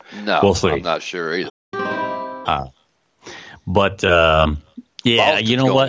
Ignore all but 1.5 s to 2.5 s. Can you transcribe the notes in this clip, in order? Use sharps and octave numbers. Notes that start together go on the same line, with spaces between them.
G4
C4
D#4
E4